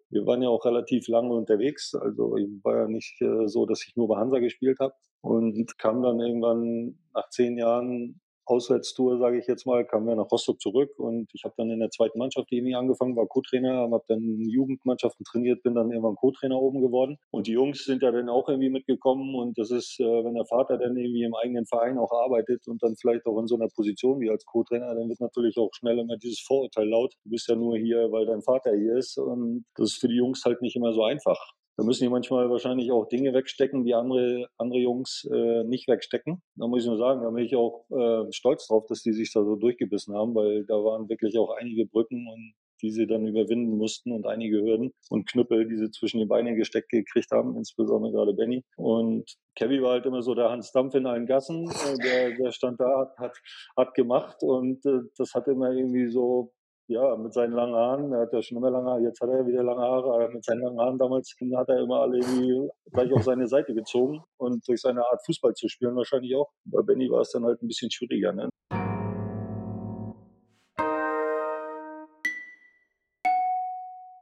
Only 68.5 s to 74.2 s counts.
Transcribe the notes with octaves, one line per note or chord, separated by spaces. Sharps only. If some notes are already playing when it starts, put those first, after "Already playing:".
A1 G#2 F#3 A#3 C4 D7
D#4 A#4 C5 D#5 G5
B6
F#5